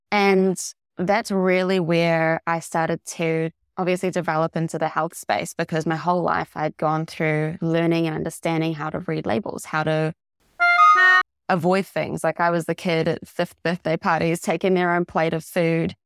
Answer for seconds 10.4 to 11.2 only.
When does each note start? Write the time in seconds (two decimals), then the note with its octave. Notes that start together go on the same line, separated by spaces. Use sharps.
10.61 F5
10.78 D#6
10.97 F#4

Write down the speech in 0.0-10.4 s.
And that's really where I started to obviously develop into the health space because my whole life I'd gone through learning and understanding how to read labels, how to